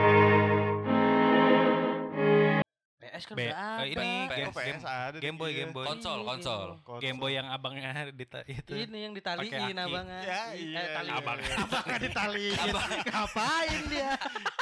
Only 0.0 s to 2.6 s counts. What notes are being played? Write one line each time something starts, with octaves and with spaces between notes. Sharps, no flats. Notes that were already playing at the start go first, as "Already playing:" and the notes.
Already playing: G#2 D#3 G#3 D#4
E3 A3 C4 D#4 G#4
D#3 G#3 C#4 G#4